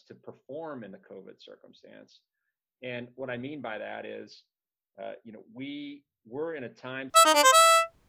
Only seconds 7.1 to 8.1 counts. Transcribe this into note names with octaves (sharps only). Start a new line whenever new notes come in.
E5
D#4
D4
C5
E5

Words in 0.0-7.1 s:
to perform in the COVID circumstance. And what I mean by that is, uh, you know, we we're in a time